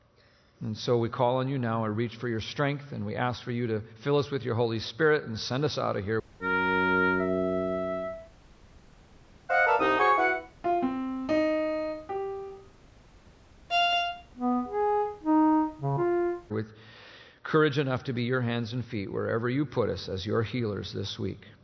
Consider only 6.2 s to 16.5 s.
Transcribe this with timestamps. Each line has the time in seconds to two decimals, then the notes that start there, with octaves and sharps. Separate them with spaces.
6.42 F#2 A#4
7.20 E5
9.50 C5 D#5 F5 F#5
9.66 A#4 B4 D5 E5 F5 A5
9.80 C2 D#4 D#6
9.98 F#4 G#4 C5 C#5 C#6
10.18 E4 F#4 B4 F#5
10.64 F4
10.82 C4
11.29 D#4
12.09 G4
13.71 F5
14.38 B3
14.68 G#4
15.23 D#4
15.81 C#3
15.98 F4